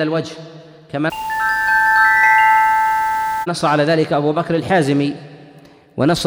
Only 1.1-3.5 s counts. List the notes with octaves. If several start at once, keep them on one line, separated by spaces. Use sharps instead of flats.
A5 F7
A6
E6 G6
A6
A5 G6
A6
E6 G6
B6
B6
A5 C7
F7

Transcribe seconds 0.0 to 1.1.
الوجه كما